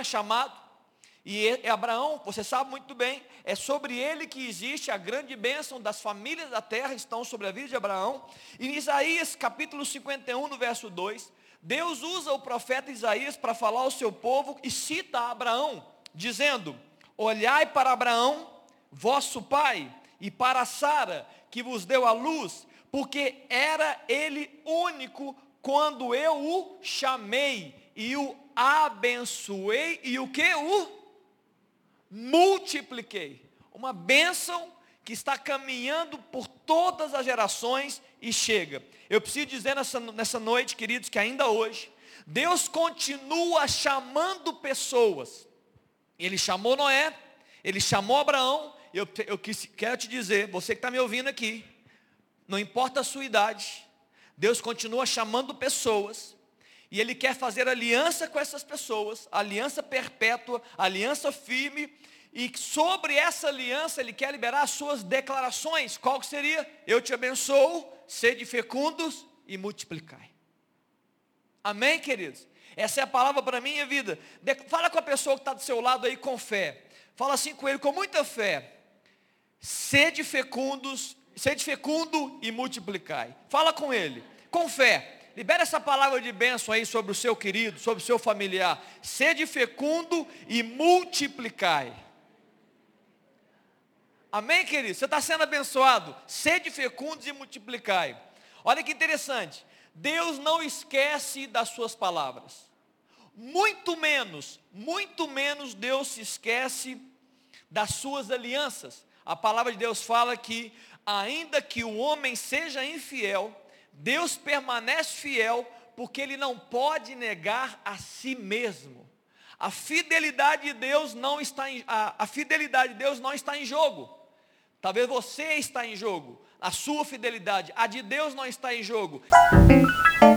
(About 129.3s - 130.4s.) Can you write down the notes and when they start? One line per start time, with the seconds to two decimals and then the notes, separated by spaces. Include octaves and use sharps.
129.32 F5 G5 G#5 B5 F#6
129.52 A#1 F#2 B2 E3 G3
129.69 E3 C4 C#4
129.84 E6 F#6
130.05 E6 G#6 B6
130.22 A3 D#4 D5 F5 A5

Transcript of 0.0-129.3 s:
é chamado. E Abraão, você sabe muito bem, é sobre ele que existe a grande bênção das famílias da terra, estão sobre a vida de Abraão. Em Isaías capítulo 51, no verso 2, Deus usa o profeta Isaías para falar ao seu povo e cita Abraão, dizendo: Olhai para Abraão, vosso pai, e para Sara, que vos deu a luz, porque era ele único quando eu o chamei e o abençoei e o que o multipliquei. Uma bênção que está caminhando por todas as gerações e chega. Eu preciso dizer nessa, nessa noite, queridos, que ainda hoje, Deus continua chamando pessoas. Ele chamou Noé, ele chamou Abraão. Eu, eu quero te dizer, você que está me ouvindo aqui, não importa a sua idade, Deus continua chamando pessoas e Ele quer fazer aliança com essas pessoas, aliança perpétua, aliança firme, e sobre essa aliança Ele quer liberar as suas declarações. Qual que seria? Eu te abençoo, sede fecundos e multiplicai. Amém, queridos? Essa é a palavra para a minha vida. Fala com a pessoa que está do seu lado aí com fé. Fala assim com ele, com muita fé. Sede fecundos, sede fecundo e multiplicai. Fala com ele, com fé. Libera essa palavra de bênção aí sobre o seu querido, sobre o seu familiar. Sede fecundo e multiplicai. Amém, querido? Você está sendo abençoado. Sede fecundos e multiplicai. Olha que interessante. Deus não esquece das suas palavras. Muito menos, muito menos Deus se esquece das suas alianças. A palavra de Deus fala que, ainda que o homem seja infiel, Deus permanece fiel porque ele não pode negar a si mesmo. A fidelidade de Deus não está em, a, a fidelidade de Deus não está em jogo. Talvez você está em jogo, a sua fidelidade, a de Deus não está em jogo.